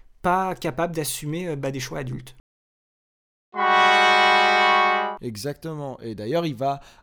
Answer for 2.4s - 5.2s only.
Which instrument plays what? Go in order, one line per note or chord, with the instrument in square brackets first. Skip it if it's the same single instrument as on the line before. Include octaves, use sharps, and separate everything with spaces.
[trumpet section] G3 G#3 F#4 G5 B5 C#6